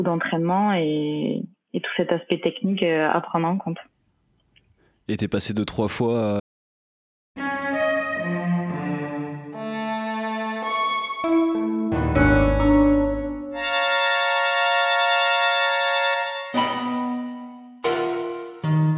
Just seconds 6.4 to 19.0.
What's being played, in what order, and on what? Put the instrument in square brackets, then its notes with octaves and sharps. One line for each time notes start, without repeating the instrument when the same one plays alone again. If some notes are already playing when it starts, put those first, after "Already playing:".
[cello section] C#4
D#5
F3
D3
[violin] A3
C#6
[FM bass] E4
[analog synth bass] A3
[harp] D#2 A3 B3 [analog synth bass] A#2
[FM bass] G#1 [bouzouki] C#4 [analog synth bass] D4 [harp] E6 F#6 C#7
[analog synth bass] D4 [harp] A#5 C#6 E6
[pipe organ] C#5 F5 A5 A#5
[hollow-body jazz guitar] B3 D#5 G5 B5
F4 A#4 E5 F#5 C6
D#3